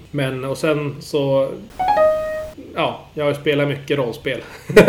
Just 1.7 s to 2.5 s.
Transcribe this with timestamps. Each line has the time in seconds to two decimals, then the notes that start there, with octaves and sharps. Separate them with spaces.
1.79 F#5
1.88 G#5
1.97 D#5